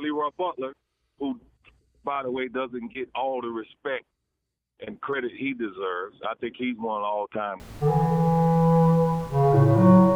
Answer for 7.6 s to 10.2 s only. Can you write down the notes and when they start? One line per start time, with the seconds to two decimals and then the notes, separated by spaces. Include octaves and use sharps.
7.82 D3
7.88 E3
9.30 C#3
9.53 A2
9.77 F#3